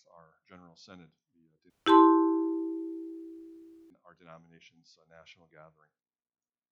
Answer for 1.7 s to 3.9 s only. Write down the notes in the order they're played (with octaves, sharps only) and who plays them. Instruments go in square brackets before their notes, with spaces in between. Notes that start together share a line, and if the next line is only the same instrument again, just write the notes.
[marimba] E4 G4 A5 C6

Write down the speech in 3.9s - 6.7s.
uh, our denomination's uh, national gathering.